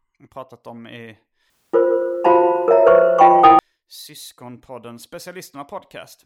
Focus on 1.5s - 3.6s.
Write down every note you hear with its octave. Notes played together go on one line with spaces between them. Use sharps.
F4 A#4 C5
F4 F#4 C5 F5 A5 B5
A#4 C#5 E5 A#5
B4 C5 E5 C#6
F4 D#5 G5 A5 B5 C#6
E4 A#4 G5 D#6